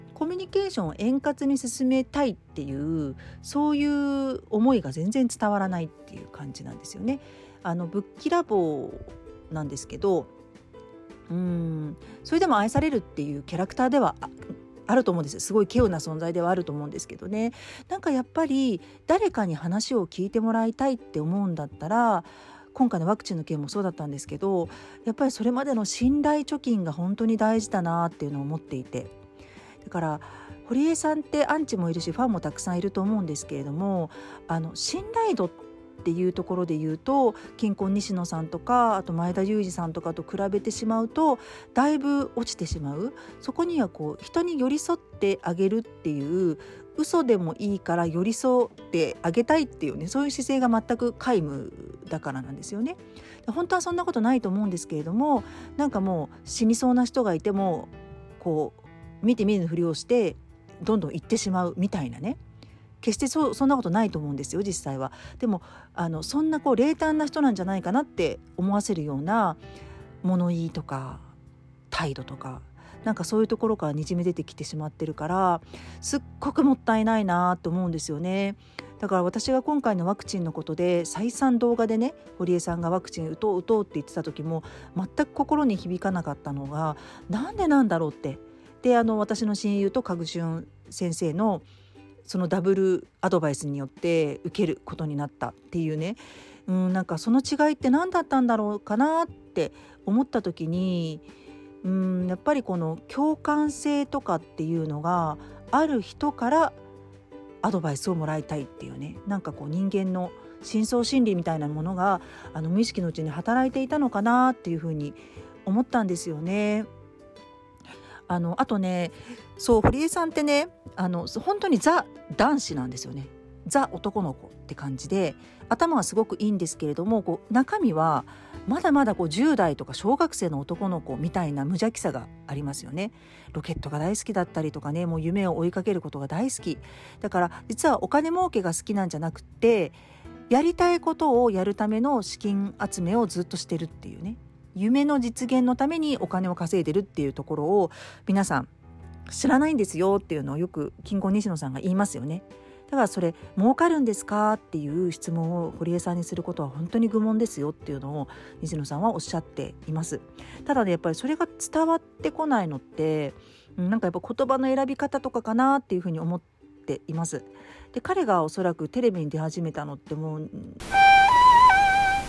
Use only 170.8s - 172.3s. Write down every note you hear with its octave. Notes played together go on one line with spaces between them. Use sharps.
G5
B5
G5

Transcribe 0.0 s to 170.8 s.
コミュニケーションを円滑に進めたいっていうそういう思いが全然伝わらないっていう感じなんですよね。あのぶっきらぼうなんですけどうん。それでも愛されるっていうキャラクターではあると思うんです。すごい稀有な存在ではあると思うんですけどね。なんかやっぱり誰かに話を聞いてもらいたいって思うんだったら今回のワクチンの件もそうだったんですけどやっぱりそれまでの信頼貯金が本当に大事だなっていうのを思っていて。だから堀江さんってアンチもいるしファンもたくさんいると思うんですけれどもあの信頼度っていうところで言うと金婚西野さんとかあと前田裕二さんとかと比べてしまうとだいぶ落ちてしまうそこにはこう人に寄り添ってあげるっていう嘘でもいいから寄り添ってあげたいっていうねそういう姿勢が全く皆無だからなんですよね。本当はそんなことないと思うんですけれどもなんかもう死にそうな人がいてもこう見て見ぬふりをしてどんどん行ってしまうみたいなね決してそそんなことないと思うんですよ実際は。でもあのそんなこう冷淡な人なんじゃないかなって思わせるような物言いとか態度とかなんかそういうところからにじみ出てきてしまってるからすっごくもったいないなと思うんですよね。だから私が今回のワクチンのことで再三動画でね堀江さんがワクチン打とう打とうって言ってた時も全く心に響かなかったのがなんでなんだろうって。であの私の親友とカグシュン先生のそのダブルアドバイスによって受けることになったっていうねうんなんかその違いって何だったんだろうかなって思った時にうんやっぱりこの共感性とかっていうのがある人からアドバイスをもらいたいっていうねなんかこう人間の深層心理みたいなものがあの無意識のうちに働いていたのかなっていうふうに思ったんですよね。あのあとねそう堀江さんってねあの本当にザ男子なんですよね。ザ男の子って感じで頭はすごくいいんですけれどもこう中身は まだまだこう10代とか小学生の男の子みたいな無邪気さがありますよね。ロケットが大好きだったりとかねもう夢を追いかけることが大好き。だから実はお金儲けが好きなんじゃなくってやりたいことをやるための資金集めをずっとしてるっていうね。夢の実現のためにお金を稼いでるっていうところを皆さん知らないんですよっていうのをよく金婚西野さんが言いますよね。だからそれ儲かるんですかっていう質問を堀江さんにすることは本当に愚問ですよっていうのを西野さんはおっしゃっています。ただねやっぱりそれが伝わってこないのってなんかやっぱ言葉の選び方とかかなっていうふうに思ってています。で彼がおそらくテレビに出始めたのってもう